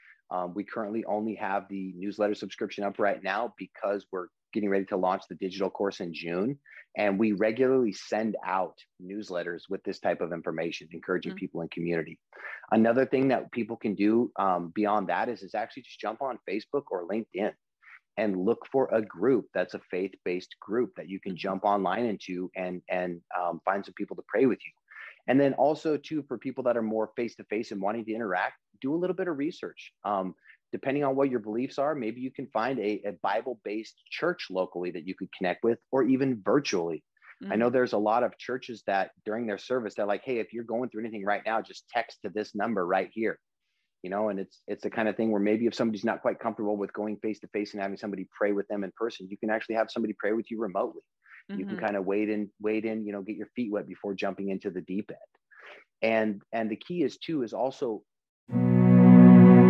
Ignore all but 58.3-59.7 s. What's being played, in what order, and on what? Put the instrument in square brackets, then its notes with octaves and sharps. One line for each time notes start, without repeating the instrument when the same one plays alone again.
[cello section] B2 F#3 B3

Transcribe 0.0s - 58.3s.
Um, we currently only have the newsletter subscription up right now because we're getting ready to launch the digital course in June. And we regularly send out newsletters with this type of information, encouraging mm-hmm. people in community. Another thing that people can do um, beyond that is, is actually just jump on Facebook or LinkedIn and look for a group that's a faith-based group that you can mm-hmm. jump online into and and um, find some people to pray with you and then also too for people that are more face to face and wanting to interact, do a little bit of research. Um, depending on what your beliefs are, maybe you can find a, a Bible based church locally that you could connect with, or even virtually. Mm-hmm. I know there's a lot of churches that during their service, they're like, hey, if you're going through anything right now, just text to this number right here. You know, and it's it's the kind of thing where maybe if somebody's not quite comfortable with going face to face and having somebody pray with them in person, you can actually have somebody pray with you remotely. Mm-hmm. You can mm-hmm. kind of wade in, wade in, you know, get your feet wet before jumping into the deep end. And and the key is too is also